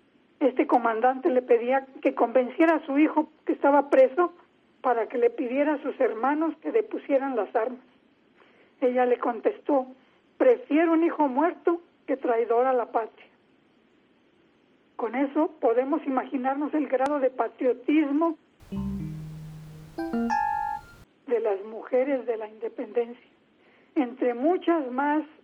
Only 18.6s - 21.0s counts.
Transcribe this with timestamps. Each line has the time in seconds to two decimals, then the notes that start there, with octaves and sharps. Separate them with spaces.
18.72 C#2 G3
19.00 D#3
19.98 E4 G5
20.13 A#3 F6
20.30 G#5 A5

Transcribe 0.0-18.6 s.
Este comandante le pedía que convenciera a su hijo que estaba preso para que le pidiera a sus hermanos que depusieran las armas. Ella le contestó, prefiero un hijo muerto que traidor a la patria. Con eso podemos imaginarnos el grado de patriotismo